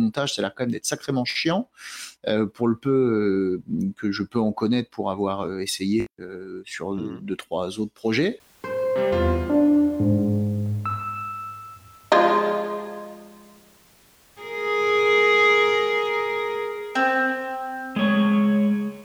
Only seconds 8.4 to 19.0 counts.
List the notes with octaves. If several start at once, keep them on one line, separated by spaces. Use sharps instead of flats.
C5
C3 G3
E2 F4
D4
G#2
E6
F3 G#3 F4
G#4 A#4
C4
G#3 C#5